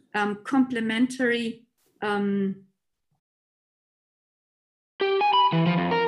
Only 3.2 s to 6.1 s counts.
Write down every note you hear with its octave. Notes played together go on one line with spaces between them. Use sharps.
G4
G#5
B5
E3
F3
F2
A#4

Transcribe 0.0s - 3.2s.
um, complementary um,